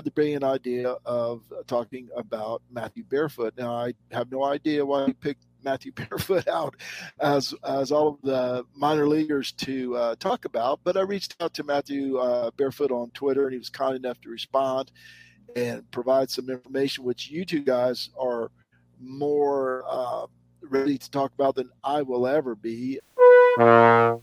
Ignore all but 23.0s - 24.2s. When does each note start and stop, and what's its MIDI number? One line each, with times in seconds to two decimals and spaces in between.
23.18 23.53 71
23.57 24.09 46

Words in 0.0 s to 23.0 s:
the brilliant idea of talking about Matthew Barefoot. Now, I have no idea why he picked Matthew Barefoot out as as all of the minor leaguers to uh, talk about, but I reached out to Matthew uh, Barefoot on Twitter, and he was kind enough to respond and provide some information, which you two guys are more. Uh, ready to talk about than I will ever be,